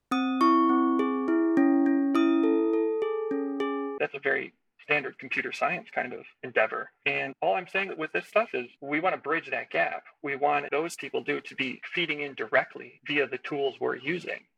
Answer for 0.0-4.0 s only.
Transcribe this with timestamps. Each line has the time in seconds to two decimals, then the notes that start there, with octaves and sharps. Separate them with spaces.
0.11 C4 D#6
0.41 E4 C#6
0.69 C4
0.99 G#4
1.28 E4
1.57 C#4
1.86 C#4
2.15 E4 D#6
2.43 A4
2.73 A4
3.02 G#4
3.31 C#4
3.60 G#4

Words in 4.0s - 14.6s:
That's a very standard computer science kind of endeavor. And all I'm saying with this stuff is we want to bridge that gap. We want those people do to be feeding in directly via the tools we're using.